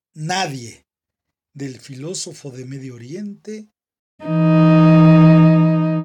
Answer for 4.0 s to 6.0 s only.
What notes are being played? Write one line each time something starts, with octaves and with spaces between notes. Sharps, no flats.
E3 D#4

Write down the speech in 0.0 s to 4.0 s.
Nadie del filósofo de Medio Oriente